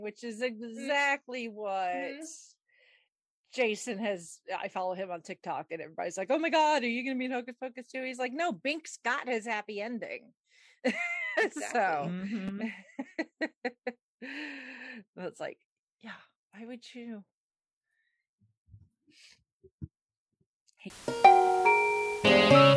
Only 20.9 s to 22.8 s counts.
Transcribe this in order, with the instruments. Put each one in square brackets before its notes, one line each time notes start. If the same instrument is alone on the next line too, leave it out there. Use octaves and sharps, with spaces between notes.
[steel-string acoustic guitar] A#4
[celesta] F#4 F#5 [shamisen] G5
[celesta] G#4 A#5 D7
[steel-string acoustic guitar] E2 G2 [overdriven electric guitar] G#3 [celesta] C5
[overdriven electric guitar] C#3 [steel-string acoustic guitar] C#4 [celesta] D5 E6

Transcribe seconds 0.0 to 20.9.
which is exactly what Mhm. Jason has. I follow him on TikTok, and everybody's like, "Oh my god, are you going to be in Hocus Pocus too?" He's like, "No, Binx got his happy ending." so Mhm. it's like, yeah, why would you? He